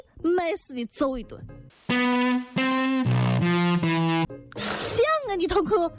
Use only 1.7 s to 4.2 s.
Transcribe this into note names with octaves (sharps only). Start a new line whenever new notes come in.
B3
C4
B1
F3
E3